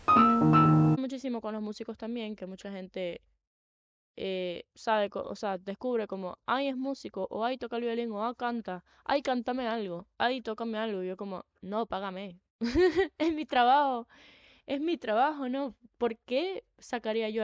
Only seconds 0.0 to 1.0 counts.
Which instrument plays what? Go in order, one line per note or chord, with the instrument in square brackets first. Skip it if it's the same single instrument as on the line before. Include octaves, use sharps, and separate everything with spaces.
[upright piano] D#6
A#3 E6
D#3
E6
D#3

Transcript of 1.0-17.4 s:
muchísimo con los músicos también, que mucha gente eh, sabe, o sea, descubre como, ay, es músico, o ay, toca el violín, o ah, canta, ay, cántame algo, ay, tócame algo. Y yo como, no, págame. es mi trabajo, es mi trabajo, ¿no? ¿Por qué sacaría yo